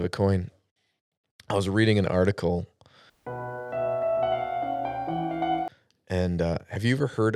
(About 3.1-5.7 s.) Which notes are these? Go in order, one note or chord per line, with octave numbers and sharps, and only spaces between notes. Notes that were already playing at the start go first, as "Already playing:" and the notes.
B2 B4
B2 E5
E5
B2
F#5
F5
C#4 F#5
G5
E3 F#5
F5
F#5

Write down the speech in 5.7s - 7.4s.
and uh, have you ever heard